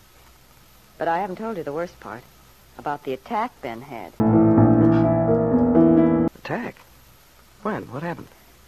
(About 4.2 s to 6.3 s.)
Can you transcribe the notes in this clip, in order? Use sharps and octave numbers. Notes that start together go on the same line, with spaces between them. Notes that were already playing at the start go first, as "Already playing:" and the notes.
Already playing: A#1 A2 E3 A3
E3
A#1
E3
E4
A#3
E2
E3
E4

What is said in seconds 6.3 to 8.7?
Attack? When? What happened?